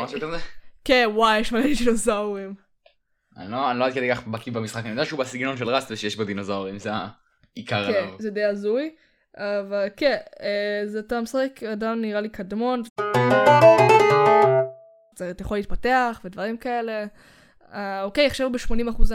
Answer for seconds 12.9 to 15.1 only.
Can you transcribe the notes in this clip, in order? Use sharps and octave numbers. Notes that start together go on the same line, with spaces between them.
G#3
B2 B3
G#3 C4
B2 D4
A3 E4
B2 G#4
A3 A4
G#4
D3
A3
C3